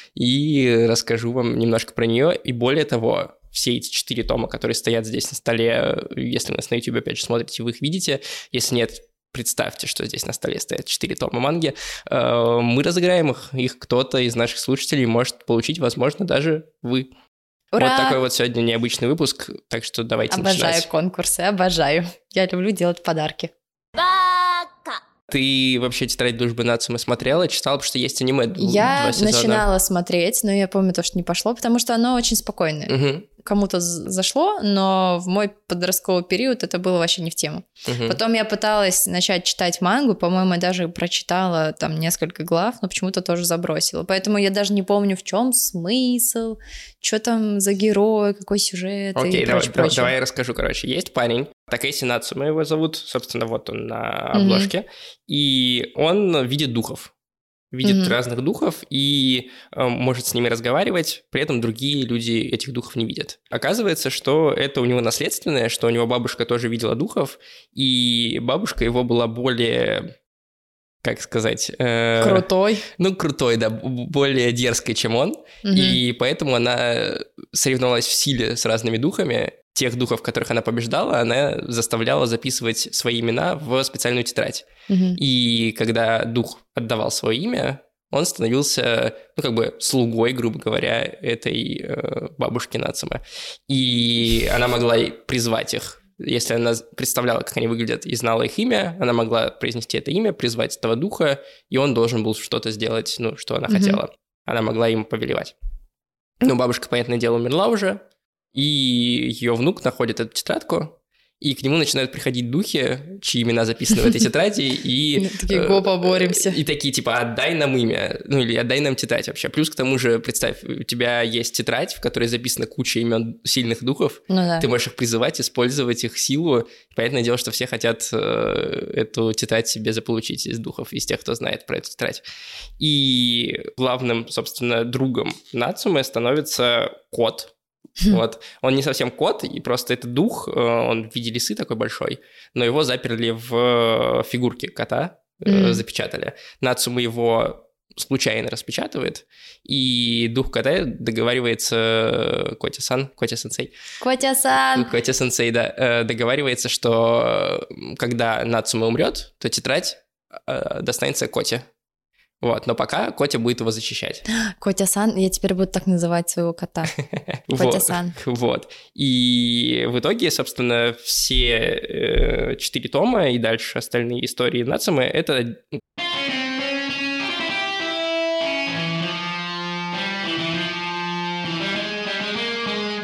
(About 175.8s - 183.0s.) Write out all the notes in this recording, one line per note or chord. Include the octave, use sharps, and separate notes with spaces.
F4
C#4
C4
C#4
C#4
G4
F4
E4
G4
E4
C#4
F3
E3
F3
G3
E3
E3
F3
E3
G3
G#3
G3
G#3
A#3
G#3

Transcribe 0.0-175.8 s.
и расскажу вам немножко про нее. И более того, все эти четыре тома, которые стоят здесь на столе, если вы нас на YouTube опять же смотрите, вы их видите. Если нет, представьте, что здесь на столе стоят четыре тома манги. Э, Мы разыграем их, их кто-то из наших слушателей может получить, возможно, даже вы. Ура! Вот такой вот сегодня необычный выпуск, так что давайте Обожаю начинать. конкурсы, обожаю. Я люблю делать подарки. Ты вообще «Тетрадь дружбы Нацумы» смотрела, читала, потому что есть аниме Я начинала смотреть, но я помню то, что не пошло, потому что оно очень спокойное. Мгм, Кому-то зашло, но в мой подростковый период это было вообще не в тему. мгм. Потом я пыталась начать читать мангу, по-моему, я даже прочитала там несколько глав, но почему-то тоже забросила. Поэтому я даже не помню, в чем смысл, что там за герой, какой сюжет Окей, и давай, прочее, давай- прочее. давай я расскажу, короче. Есть парень, Такейси Нацума его зовут, собственно, вот он на обложке, и он видит духов. Видит Мгм. разных духов и э, может с ними разговаривать, при этом другие люди этих духов не видят. Оказывается, что это у него наследственное, что у него бабушка тоже видела духов, и бабушка его была более, как сказать... э, Крутой. Ну, крутой, да, более дерзкой, чем он. Мгм. И поэтому она соревновалась в силе с разными духами. Тех духов, которых она побеждала, она заставляла записывать свои имена в специальную тетрадь. Мгм. И когда дух отдавал свое имя, он становился, ну, как бы слугой, грубо говоря, этой э, бабушки Нацума. И она могла призвать их. Если она представляла, как они выглядят, и знала их имя, она могла произнести это имя, призвать этого духа, и он должен был что-то сделать, ну, что она Мгм. хотела. Она могла им повелевать. Ну, бабушка, понятное дело, умерла уже, и ее внук находит эту тетрадку, и к нему начинают приходить духи, чьи имена записаны в этой тетради, и... Такие, э, «Го, поборемся». И такие, типа, отдай нам имя, ну или отдай нам тетрадь вообще. Плюс к тому же, представь, у тебя есть тетрадь, в которой записана куча имен сильных духов, Ну да. ты можешь их призывать, использовать их силу. Понятное дело, что все хотят э, эту тетрадь себе заполучить из духов, из тех, кто знает про эту тетрадь. И главным, собственно, другом Нацумы становится кот. Вот. Он не совсем кот, и просто это дух, э, он в виде лисы такой большой, но его заперли в фигурке кота, э, Мгм. запечатали. Нацума его случайно распечатывает, и дух кота договаривается, Котя-сан, Котя-сенсей, Котя-сан! Котя сенсей, да, э, договаривается, что э, когда Нацума умрет, то тетрадь э, достанется Коте. Вот, но пока Котя будет его защищать. Котя-сан, я теперь буду так называть своего кота. Котя-сан. Вот. И в итоге, собственно, все э, четыре тома и дальше остальные истории Нацумы— это ну,